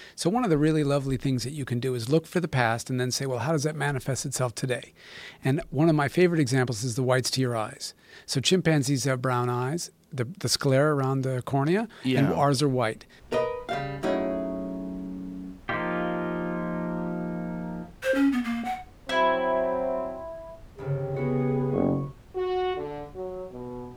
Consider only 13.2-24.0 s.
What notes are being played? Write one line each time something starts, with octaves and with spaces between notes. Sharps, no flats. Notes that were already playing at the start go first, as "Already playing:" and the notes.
A#4 B4 D#5
C#3 G3 F5
F#3 A3 C#4 D#4 E4 G#4
F3 A#3 D#4 F4 G4
C5
C#4
B3
A#3
F#5
F#3 C4 E4
G1 C2 C#3 G4
B3 E4 F#4 G#4 D#5
F#1 C#6
F#4
D3
F#3
B2